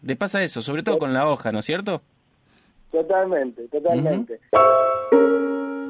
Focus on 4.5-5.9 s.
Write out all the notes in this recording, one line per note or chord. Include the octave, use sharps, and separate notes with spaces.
C5 E5 C#6 E6
C#4 A#4